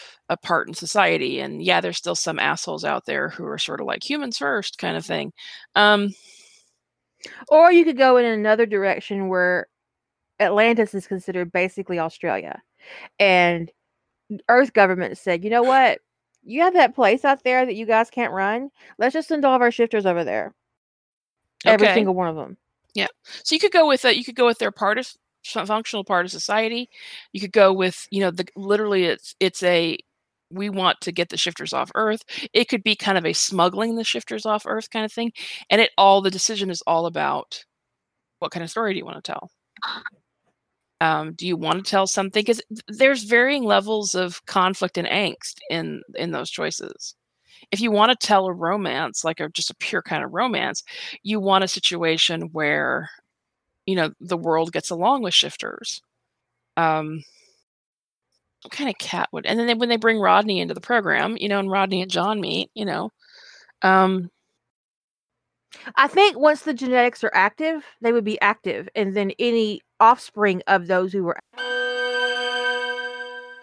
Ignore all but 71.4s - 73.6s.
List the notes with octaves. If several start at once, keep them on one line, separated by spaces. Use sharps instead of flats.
B3 G6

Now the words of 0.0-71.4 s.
a part in society. And yeah there's still some assholes out there who are sort of like humans first kind of thing. Um or you could go in another direction where atlantis is considered basically australia. And earth government said you know what? You have that place out there that you guys can't run. Let's just send all of our shifters over there. Okay. every single one of them yeah. So you could go with a, you could go with their part of functional part of society. You could go with, you know, the literally it's it's a we want to get the shifters off Earth. It could be kind of a smuggling the shifters off Earth kind of thing. And it all the decision is all about what kind of story do you want to tell? Um, do you want to tell something? Because there's varying levels of conflict and angst in in those choices if you want to tell a romance, like a just a pure kind of romance, you want a situation where, you know, the world gets along with shifters. Um, what kind of cat would? And then they, when they bring Rodney into the program, you know, and Rodney and John meet, you know, um, I think once the genetics are active, they would be active, and then any offspring of those who were